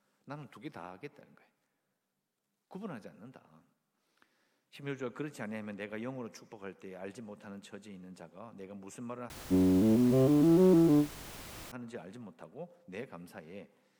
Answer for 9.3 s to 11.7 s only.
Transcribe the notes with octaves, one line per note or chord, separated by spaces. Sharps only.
F#2
A2
B2
C3
D3
E3
F#3
E3
D3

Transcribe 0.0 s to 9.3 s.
나는 두 개 다 하겠다는 거예요. 구분하지 않는다. 16절 그렇지 아니하면 내가 영으로 축복할 때 알지 못하는 처지에 있는 자가 내가 무슨 말을